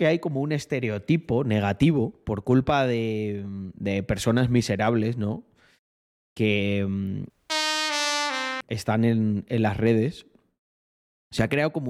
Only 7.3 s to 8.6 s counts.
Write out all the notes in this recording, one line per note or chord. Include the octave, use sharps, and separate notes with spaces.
D#4
D4
C4